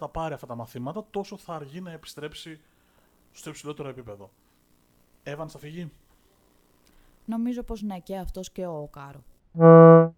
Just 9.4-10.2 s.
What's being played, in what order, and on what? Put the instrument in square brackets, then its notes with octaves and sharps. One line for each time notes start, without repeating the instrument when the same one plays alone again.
[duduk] E3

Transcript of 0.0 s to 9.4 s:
τα πάρει αυτά τα μαθήματα, τόσο θα αργεί να επιστρέψει στο υψηλότερο επίπεδο. Εύαν θα φύγει; Νομίζω πως ναι, και αυτός και ο Κάρο.